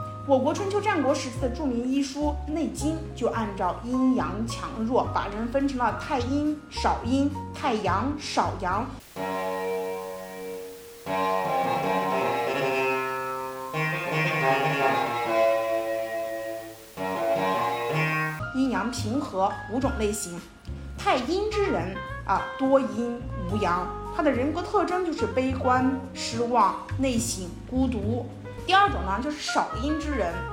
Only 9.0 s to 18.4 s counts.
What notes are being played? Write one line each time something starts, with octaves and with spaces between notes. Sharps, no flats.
F#2
F#2
F2
A#2
F2
F#2
F#2
C3
A#2
C3
C#3
C3
C3
D#3
F3
C#3
D#3
F3
D#3
C3
C#3
D#3
C#3
C3
A#2
A#2
A2
F#2
A2
F#2
A#2
C#3
D#3